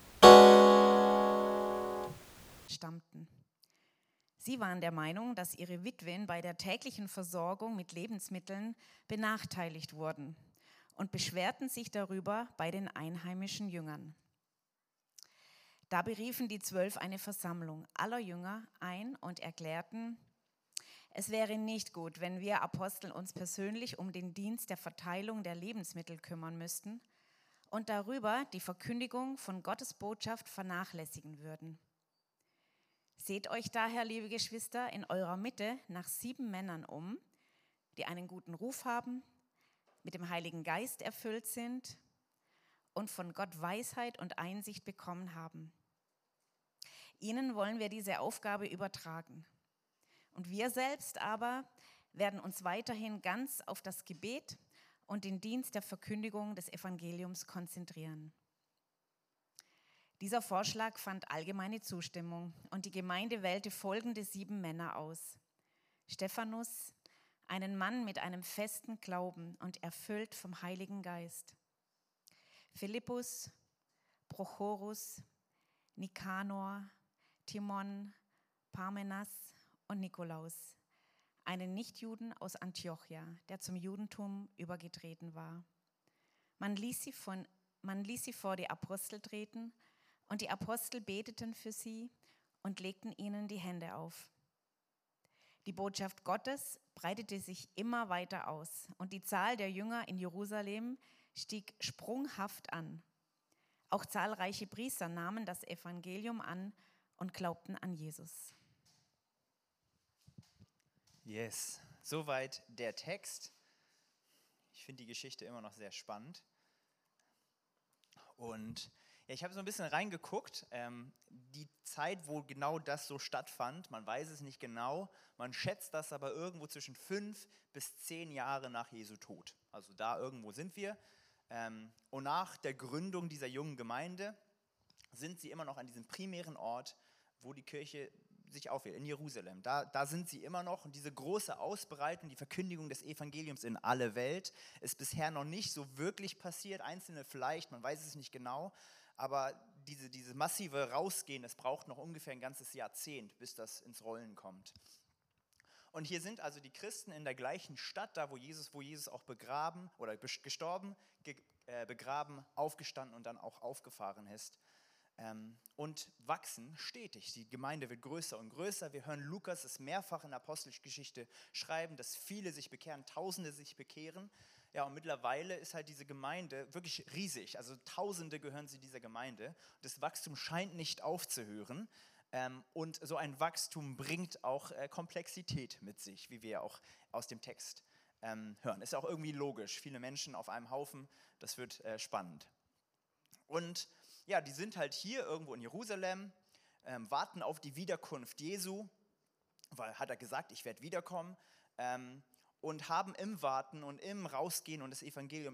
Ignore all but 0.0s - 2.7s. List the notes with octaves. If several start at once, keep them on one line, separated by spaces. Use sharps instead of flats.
G#3 C#4 D4 F#4 B4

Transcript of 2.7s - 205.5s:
stammten. Sie waren der Meinung, dass ihre Witwen bei der täglichen Versorgung mit Lebensmitteln benachteiligt wurden und beschwerten sich darüber bei den einheimischen Jüngern. Da beriefen die Zwölf eine Versammlung aller Jünger ein und erklärten, es wäre nicht gut, wenn wir Apostel uns persönlich um den Dienst der Verteilung der Lebensmittel kümmern müssten und darüber die Verkündigung von Gottes Botschaft vernachlässigen würden. Seht euch daher, liebe Geschwister, in eurer Mitte nach sieben Männern um, die einen guten Ruf haben, mit dem Heiligen Geist erfüllt sind und von Gott Weisheit und Einsicht bekommen haben. Ihnen wollen wir diese Aufgabe übertragen. Und wir selbst aber werden uns weiterhin ganz auf das Gebet und den Dienst der Verkündigung des Evangeliums konzentrieren. Dieser Vorschlag fand allgemeine Zustimmung und die Gemeinde wählte folgende sieben Männer aus. Stephanus, einen Mann mit einem festen Glauben und erfüllt vom Heiligen Geist. Philippus, Prochorus, Nikanor, Timon, Parmenas, und Nikolaus, einen Nichtjuden aus Antiochia, der zum Judentum übergetreten war. Man ließ, sie von, man ließ sie vor die Apostel treten und die Apostel beteten für sie und legten ihnen die Hände auf. Die Botschaft Gottes breitete sich immer weiter aus und die Zahl der Jünger in Jerusalem stieg sprunghaft an. Auch zahlreiche Priester nahmen das Evangelium an und glaubten an Jesus. Yes, soweit der Text. Ich finde die Geschichte immer noch sehr spannend. Und ja, ich habe so ein bisschen reingeguckt, ähm, die Zeit, wo genau das so stattfand, man weiß es nicht genau, man schätzt das aber irgendwo zwischen fünf bis zehn Jahre nach Jesu Tod. Also da irgendwo sind wir. Ähm, und nach der Gründung dieser jungen Gemeinde sind sie immer noch an diesem primären Ort, wo die Kirche sich aufhält, in Jerusalem. Da, da sind sie immer noch und diese große Ausbreitung, die Verkündigung des Evangeliums in alle Welt ist bisher noch nicht so wirklich passiert. Einzelne vielleicht, man weiß es nicht genau, aber diese, diese massive Rausgehen, das braucht noch ungefähr ein ganzes Jahrzehnt, bis das ins Rollen kommt. Und hier sind also die Christen in der gleichen Stadt, da wo Jesus, wo Jesus auch begraben oder gestorben, äh, begraben, aufgestanden und dann auch aufgefahren ist. Ähm, und wachsen stetig. Die Gemeinde wird größer und größer. Wir hören Lukas es mehrfach in Apostelgeschichte schreiben, dass viele sich bekehren, Tausende sich bekehren. Ja, und mittlerweile ist halt diese Gemeinde wirklich riesig. Also Tausende gehören zu dieser Gemeinde. Das Wachstum scheint nicht aufzuhören. Ähm, und so ein Wachstum bringt auch äh, Komplexität mit sich, wie wir auch aus dem Text ähm, hören. Ist auch irgendwie logisch. Viele Menschen auf einem Haufen, das wird äh, spannend. Und ja, die sind halt hier irgendwo in Jerusalem, ähm, warten auf die Wiederkunft Jesu, weil hat er gesagt, ich werde wiederkommen. Ähm, und haben im Warten und im Rausgehen und das Evangelium